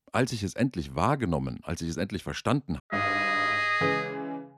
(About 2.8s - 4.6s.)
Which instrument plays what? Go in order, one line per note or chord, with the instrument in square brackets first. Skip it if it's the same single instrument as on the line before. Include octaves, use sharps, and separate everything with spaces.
[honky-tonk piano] G#1 G2 [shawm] G#4 [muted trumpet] D#5
[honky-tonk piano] C#3 E3 G#3